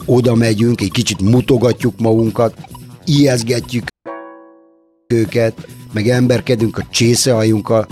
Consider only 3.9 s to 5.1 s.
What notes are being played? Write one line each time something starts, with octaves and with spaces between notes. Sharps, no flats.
E4 B4 C#5 G5 A#5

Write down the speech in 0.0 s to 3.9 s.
oda megyünk, egy kicsit mutogatjuk magunkat, ijeszgetjük